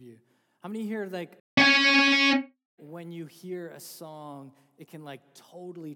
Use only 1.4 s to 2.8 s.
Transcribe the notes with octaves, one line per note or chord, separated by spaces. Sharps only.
C#4 G#5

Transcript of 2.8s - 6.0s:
when you hear a song, it can, like, totally